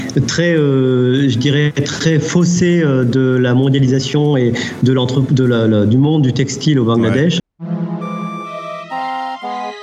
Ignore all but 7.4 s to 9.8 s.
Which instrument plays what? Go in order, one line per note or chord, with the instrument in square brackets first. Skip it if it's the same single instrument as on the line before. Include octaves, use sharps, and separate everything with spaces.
[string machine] E3 F3 G#3
[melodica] D6
[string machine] D#5 E5
[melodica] C4 A#5 [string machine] F5 C6
[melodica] G#3 B3 [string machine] G#4 D#5 B6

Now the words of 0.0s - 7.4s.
très, euh, je dirais très faussée euh, de la mondialisation et de l'entre, de la, la- du monde du textile au Bangladesh.